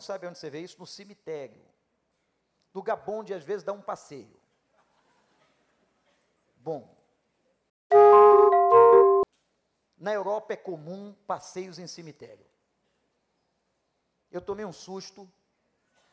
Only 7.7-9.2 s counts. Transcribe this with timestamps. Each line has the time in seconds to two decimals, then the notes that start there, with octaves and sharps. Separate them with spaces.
7.92 G#4 F5
8.13 C6
8.32 G4
8.52 F5
8.72 A#4 C6
8.93 G4